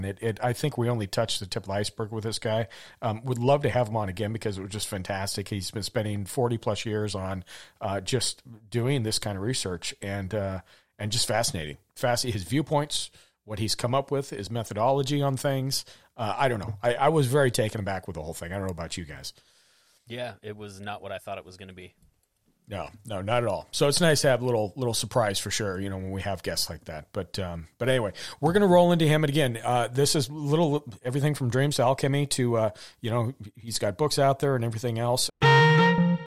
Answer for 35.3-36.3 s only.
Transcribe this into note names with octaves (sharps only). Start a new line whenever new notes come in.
C#3 A#4
D#3
F3
F3